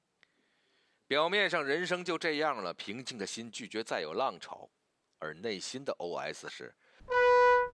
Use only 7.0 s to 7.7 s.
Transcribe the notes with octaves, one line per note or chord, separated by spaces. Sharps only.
B4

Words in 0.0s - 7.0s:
表面上人生就这样了，平静的心拒绝再有浪潮，而内心的 OS 是。